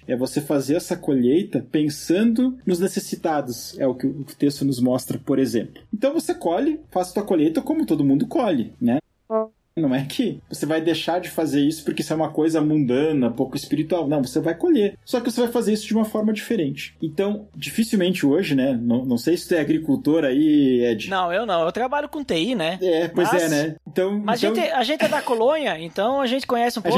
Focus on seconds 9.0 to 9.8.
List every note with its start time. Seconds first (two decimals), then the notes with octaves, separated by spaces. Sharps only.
9.31 A3